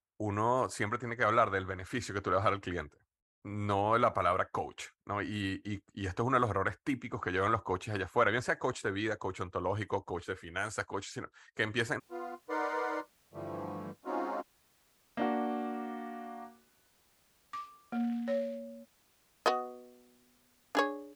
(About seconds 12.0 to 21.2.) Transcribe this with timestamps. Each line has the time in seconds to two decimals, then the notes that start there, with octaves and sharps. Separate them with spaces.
12.11 B3 F4
12.49 D#4 A#4 B4 D5 F#5 C6
13.34 G2 D3 E3 F3 G3 A3
14.05 G#3 C4 C#4 D#4 F4 F#4
15.17 A#3 D4 F#4
17.53 D6
17.92 A#3
18.28 C#5
19.46 B3 F#4 D#5
20.75 D4 G#4 C#5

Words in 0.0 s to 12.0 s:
uno siempre tiene que hablar del beneficio que tú le vas a dar al cliente, no la palabra coach. ¿no? Y, y, y, esto es uno de los errores típicos que llevan los coaches allá afuera, bien sea coach de vida, coach ontológico, coach de finanzas, coach, sino, que empiezan,